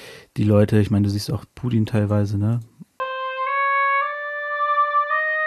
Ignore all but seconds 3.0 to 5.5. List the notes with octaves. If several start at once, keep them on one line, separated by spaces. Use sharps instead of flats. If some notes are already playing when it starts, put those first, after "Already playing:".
Already playing: C5
C#5
D5
D#5